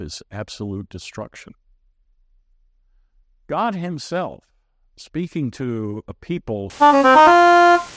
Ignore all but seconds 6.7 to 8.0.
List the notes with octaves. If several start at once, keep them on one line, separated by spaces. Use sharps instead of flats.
D4
C#4
C4
D#4
F4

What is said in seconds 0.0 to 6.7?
is absolute destruction. God Himself, speaking to a people